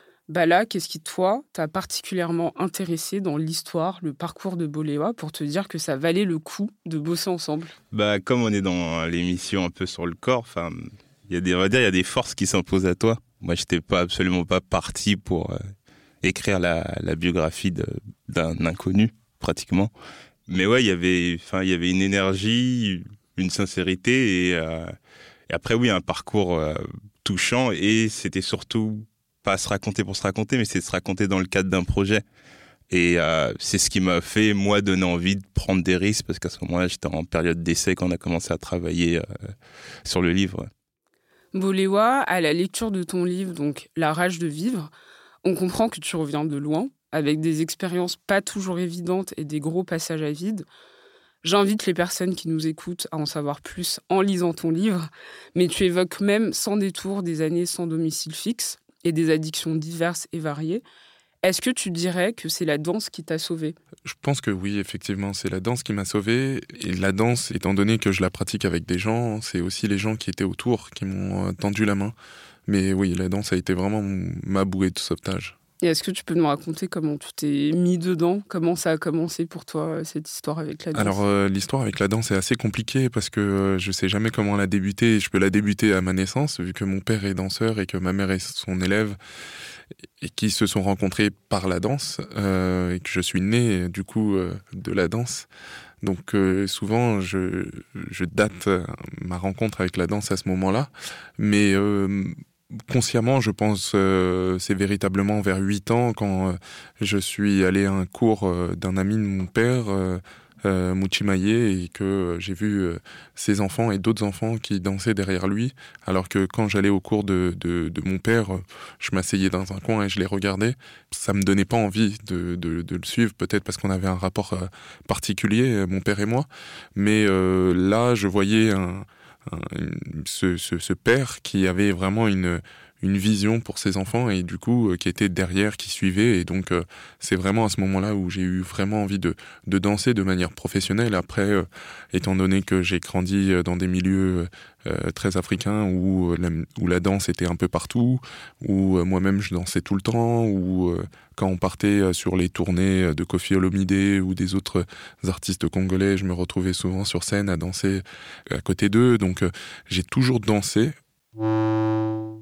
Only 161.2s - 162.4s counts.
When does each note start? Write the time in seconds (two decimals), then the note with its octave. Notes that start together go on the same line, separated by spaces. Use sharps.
161.36 A2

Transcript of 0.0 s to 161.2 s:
Bala, qu'est-ce qui, toi, t'a particulièrement intéressé dans l'histoire, le parcours de Boléwa, pour te dire que ça valait le coup de bosser ensemble? Bah, comme on est dans l'émission un peu sur le corps, enfin, il y a des, on va dire, il y a des forces qui s'imposent à toi. Moi, j'étais pas absolument pas parti pour euh, écrire la, biographie d'un inconnu, pratiquement. Mais ouais, il y avait, enfin, il y avait une énergie, une sincérité et, euh, et après, oui, un parcours euh, touchant et c'était surtout pas se raconter pour se raconter, mais c'est se raconter dans le cadre d'un projet. Et euh, c'est ce qui m'a fait, moi, donner envie de prendre des risques, parce qu'à ce moment-là, j'étais en période d'essai quand on a commencé à travailler euh, sur le livre. Boléwa, à la lecture de ton livre, donc La rage de vivre, on comprend que tu reviens de loin, avec des expériences pas toujours évidentes et des gros passages à vide. J'invite les personnes qui nous écoutent à en savoir plus en lisant ton livre, mais tu évoques même sans détour des années sans domicile fixe et des addictions diverses et variées. Est-ce que tu dirais que c'est la danse qui t'a sauvé Je pense que oui, effectivement, c'est la danse qui m'a sauvé. Et la danse, étant donné que je la pratique avec des gens, c'est aussi les gens qui étaient autour qui m'ont euh, tendu la main. Mais oui, la danse a été vraiment ma bouée de sauvetage. Et est-ce que tu peux nous raconter comment tu t'es mis dedans? Comment ça a commencé pour toi, cette histoire avec la danse? Alors euh, l'histoire avec la danse est assez compliquée parce que euh, je sais jamais comment la débuter. Je peux la débuter à ma naissance vu que mon père est danseur et que ma mère est son élève et qui se sont rencontrés par la danse euh, et que je suis né du coup euh, de la danse. Donc euh, souvent je, je date euh, ma rencontre avec la danse à ce moment-là, mais euh, consciemment je pense euh, c'est véritablement vers 8 ans quand euh, je suis allé à un cours euh, d'un ami de mon père euh, euh, et que j'ai vu ses enfants et d'autres enfants qui dansaient derrière lui. Alors que quand j'allais au cours de, de, de mon père je m'asseyais dans un coin et je les regardais ça me donnait pas envie de, de, de le suivre. Peut-être parce qu'on avait un rapport particulier mon père et moi. Mais là je voyais un, ce, ce, père qui avait vraiment une une vision pour ses enfants et du coup euh, qui était derrière, qui suivait et donc euh, c'est vraiment à ce moment-là où j'ai eu vraiment envie de, de danser de manière professionnelle. Après, euh, étant donné que j'ai grandi dans des milieux très africains où la, où la danse était un peu partout, où moi-même je dansais tout le temps, où quand on partait sur les tournées de Kofi Olomide ou des autres artistes congolais, je me retrouvais souvent sur scène à danser à côté d'eux. Donc j'ai toujours dansé,